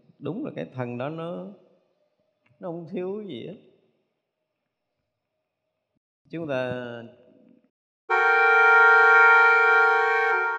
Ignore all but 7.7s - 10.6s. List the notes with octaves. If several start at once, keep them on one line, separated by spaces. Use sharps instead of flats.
F#4 A4 A#4 G5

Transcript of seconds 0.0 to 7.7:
Đúng là cái thân đó nó nó không thiếu gì hết chúng ta